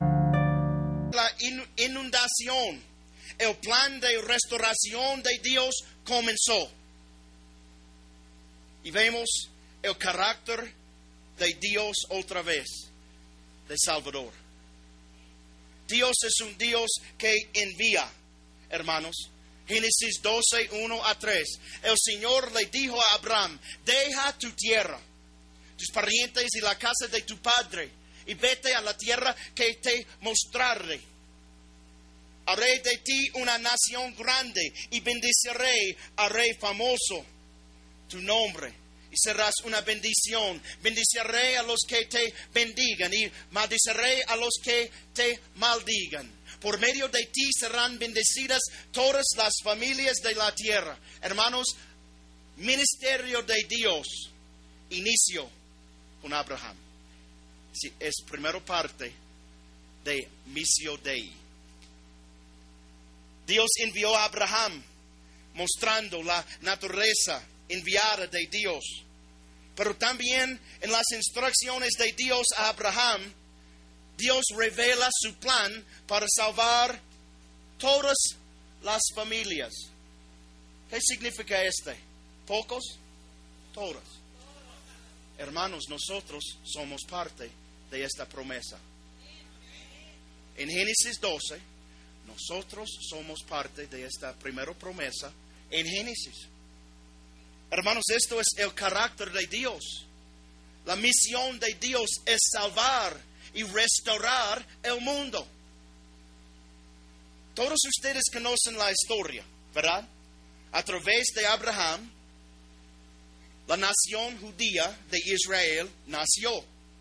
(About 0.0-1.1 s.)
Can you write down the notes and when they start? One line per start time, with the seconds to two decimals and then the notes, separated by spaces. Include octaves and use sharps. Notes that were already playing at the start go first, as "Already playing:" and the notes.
Already playing: D2 D3 F3 F5
0.33 D5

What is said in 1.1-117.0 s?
la inundación, el plan de restauración de Dios comenzó. Y vemos el carácter de Dios otra vez, de Salvador. Dios es un Dios que envía, hermanos. Génesis 12, 1 a 3. El Señor le dijo a Abraham, deja tu tierra, tus parientes y la casa de tu padre, y vete a la tierra que te mostraré. Haré de ti una nación grande y bendeciré rey famoso tu nombre y serás una bendición. Bendiciré a los que te bendigan y maldiciré a los que te maldigan. Por medio de ti serán bendecidas todas las familias de la tierra. Hermanos, ministerio de Dios inició con Abraham. es primera parte de Misio Dei. Dios envió a Abraham mostrando la naturaleza enviada de Dios. Pero también en las instrucciones de Dios a Abraham, Dios revela su plan para salvar todas las familias. ¿Qué significa este? ¿Pocos? Todas. Hermanos, nosotros somos parte de esta promesa. En Génesis 12, nosotros somos parte de esta primera promesa en Génesis. Hermanos, esto es el carácter de Dios. La misión de Dios es salvar y restaurar el mundo. Todos ustedes conocen la historia, ¿verdad? A través de Abraham, la nación judía de Israel nació.